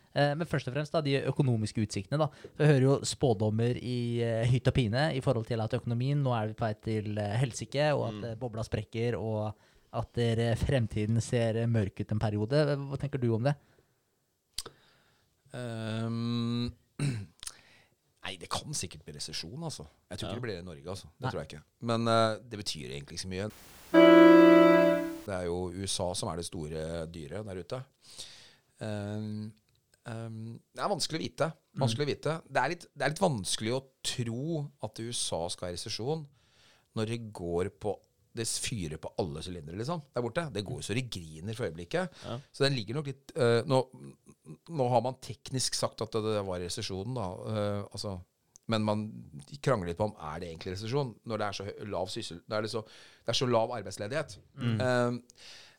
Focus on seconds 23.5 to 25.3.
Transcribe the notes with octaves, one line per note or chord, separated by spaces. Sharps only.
F3 D4 E4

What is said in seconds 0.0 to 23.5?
Uh, men først og fremst da, de økonomiske utsiktene. da. Vi hører jo spådommer i hytt og pine i forhold til at økonomien Nå er vi på vei til helsike, og at eh, bobla sprekker, og at fremtiden ser mørk ut en periode. Hva tenker du om det? Ehm, nei, det kan sikkert bli resesjon, altså. Jeg tror ikke det blir det i Norge, altså. Det Nei. tror jeg ikke. Men uh, det betyr egentlig ikke så mye.